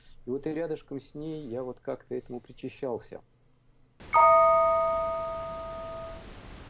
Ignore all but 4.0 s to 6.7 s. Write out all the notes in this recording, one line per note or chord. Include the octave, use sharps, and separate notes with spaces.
E5 A#5 D#6 C#7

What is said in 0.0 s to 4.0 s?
И вот и рядышком с ней я вот как-то этому причащался.